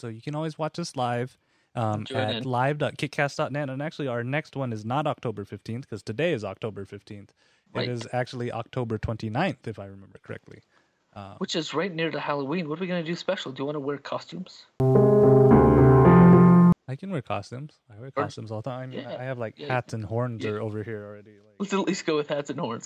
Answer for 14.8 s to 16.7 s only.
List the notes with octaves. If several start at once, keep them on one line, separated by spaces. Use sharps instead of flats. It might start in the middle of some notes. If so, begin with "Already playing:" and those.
Already playing: C3
G#3
C3
D2
C3
F3
F3